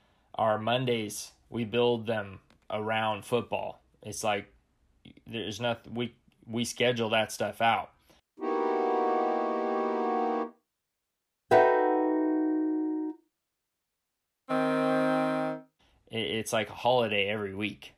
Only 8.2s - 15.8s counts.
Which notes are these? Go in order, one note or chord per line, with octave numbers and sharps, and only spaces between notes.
A#3 B3 D#4 E4 F#4 G4
D#4 F#4 A4 B4 E5 G5
D#3 C4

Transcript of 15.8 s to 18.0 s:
It's like a holiday every week.